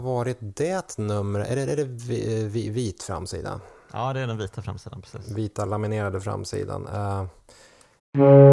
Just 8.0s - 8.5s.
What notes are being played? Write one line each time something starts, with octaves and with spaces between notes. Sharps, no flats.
C#3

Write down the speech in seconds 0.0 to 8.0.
varit det numret? Är det, är det vit framsida? Ja, det är den vita framsidan. precis. Vita laminerade framsidan. Uh,